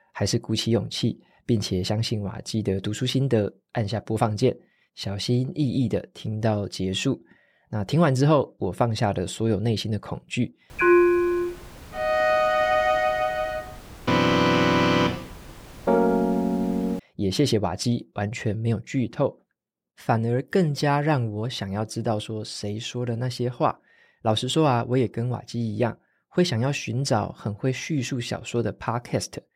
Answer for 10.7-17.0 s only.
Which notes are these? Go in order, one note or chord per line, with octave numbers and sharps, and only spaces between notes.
F4 C6 F#6 G#6 D7 D#7
D#5 F#5
F#2 B2 E3 B3 C4 D4
F#3 A3 A#3 C#4 A#4